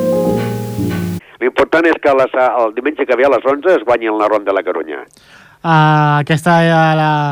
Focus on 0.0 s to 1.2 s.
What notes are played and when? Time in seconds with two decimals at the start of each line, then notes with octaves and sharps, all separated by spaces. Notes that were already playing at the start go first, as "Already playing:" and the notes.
Already playing: G#2 F3 A#3 C5
0.12 G#4
0.25 A#2 G3 A#3 G#4
0.78 G2 F3 G#3